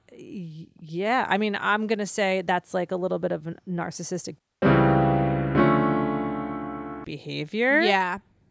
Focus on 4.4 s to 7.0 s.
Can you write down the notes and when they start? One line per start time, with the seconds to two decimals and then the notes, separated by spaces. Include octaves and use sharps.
4.62 C#2 C#3 E3 G3 C4
5.55 D3 F3 A3 C#4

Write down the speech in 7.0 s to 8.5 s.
behavior. Yeah.